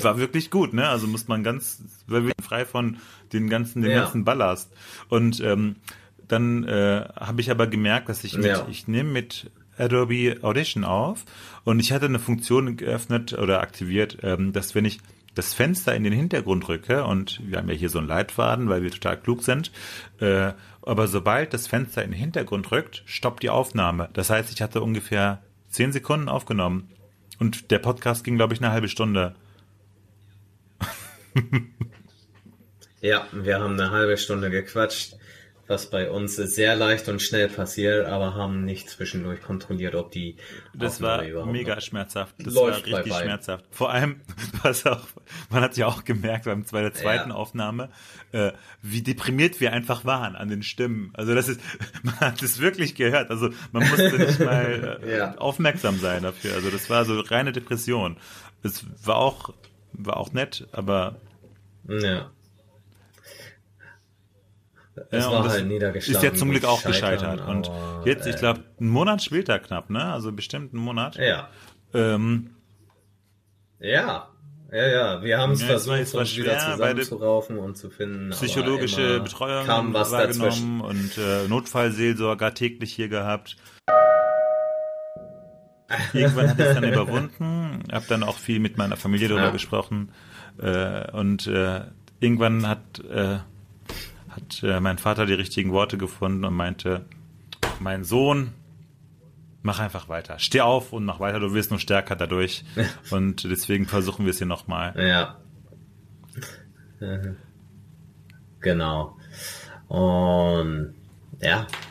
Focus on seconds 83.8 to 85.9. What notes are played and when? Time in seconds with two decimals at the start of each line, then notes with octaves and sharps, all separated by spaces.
83.88 D#5 F#5